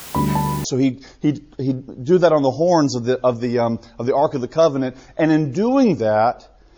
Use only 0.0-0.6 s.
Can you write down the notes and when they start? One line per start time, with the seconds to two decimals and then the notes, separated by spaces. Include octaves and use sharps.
0.15 D2 D3 G3 B5
0.35 A5